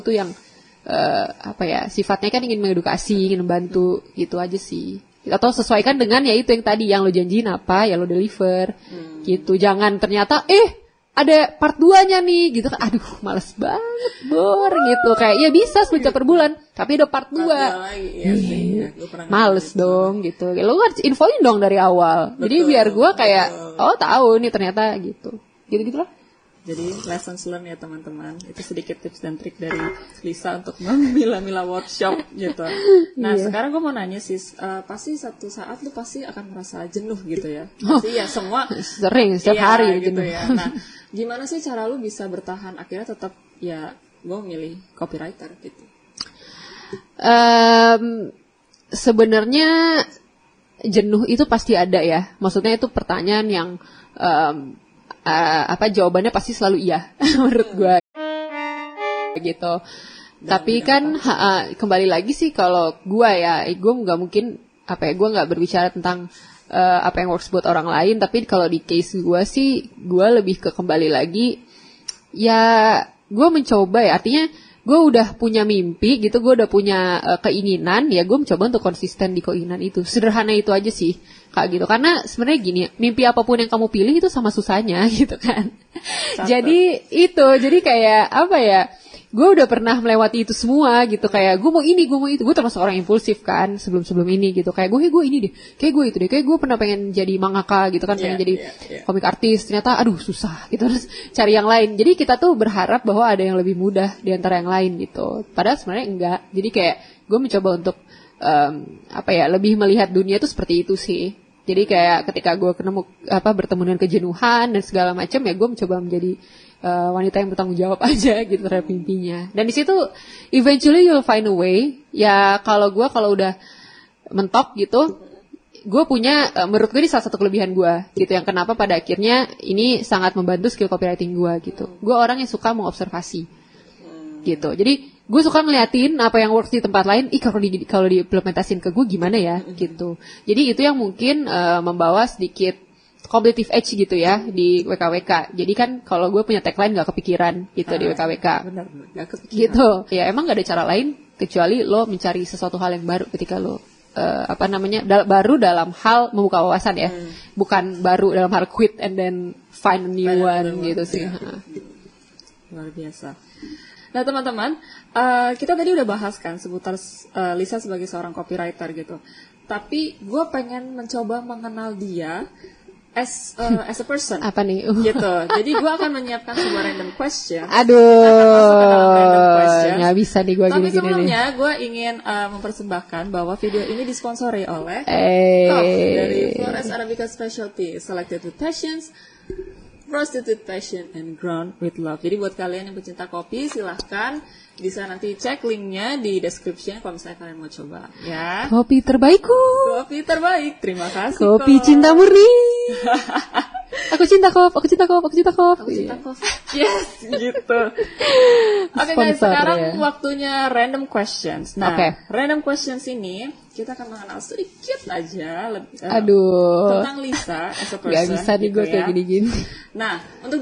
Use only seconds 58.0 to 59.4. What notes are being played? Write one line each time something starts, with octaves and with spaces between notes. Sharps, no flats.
D#4
D4 A#5
G#4 D5